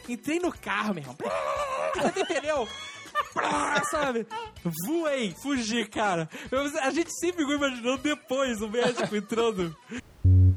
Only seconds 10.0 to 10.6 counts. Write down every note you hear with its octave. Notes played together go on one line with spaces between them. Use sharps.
F#2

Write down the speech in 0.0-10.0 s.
Entrei no carro, meu irmão. Tem Sabe? Voei, fugi, cara. Eu- a gente sempre ficou imaginando depois o médico entrando